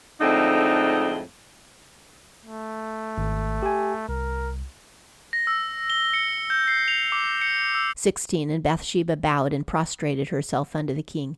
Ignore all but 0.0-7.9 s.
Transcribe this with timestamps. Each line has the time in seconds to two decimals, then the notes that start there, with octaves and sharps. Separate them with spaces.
0.21 F2 A2 D3 G#3 C4 D#4
2.45 A3
3.18 G#1
3.63 G4 G#5
4.09 C2 A#4
5.33 A#6
5.47 E6
5.90 G7
6.14 C#7
6.50 G6
6.68 C7
6.88 F7
7.12 D6
7.41 C#7
7.75 E6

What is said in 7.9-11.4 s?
16 And Bathsheba bowed and prostrated herself unto the king.